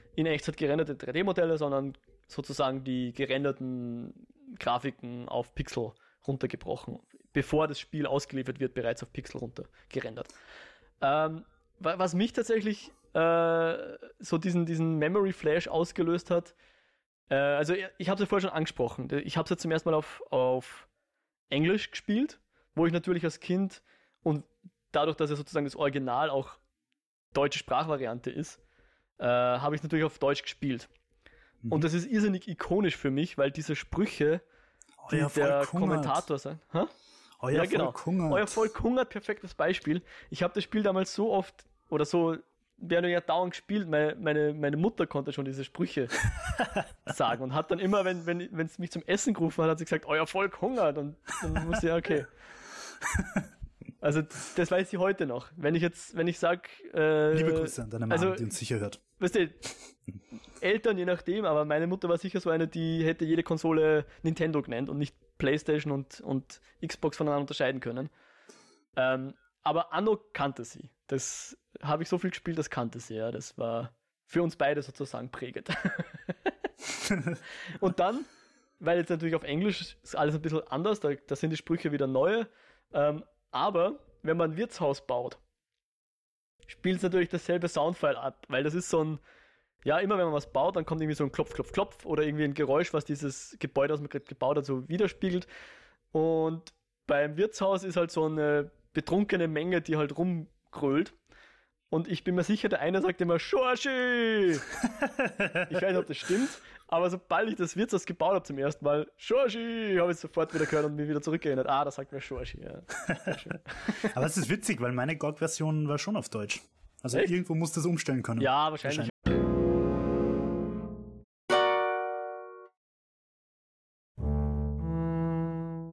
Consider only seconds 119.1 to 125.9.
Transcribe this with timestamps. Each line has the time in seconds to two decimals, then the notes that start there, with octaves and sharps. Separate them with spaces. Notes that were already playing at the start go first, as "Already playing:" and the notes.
119.26 B1 E2 C#3 F3 G#3 A3 F4 B4
121.50 F#4 A#4 D5 F#5
124.19 D2
124.82 E3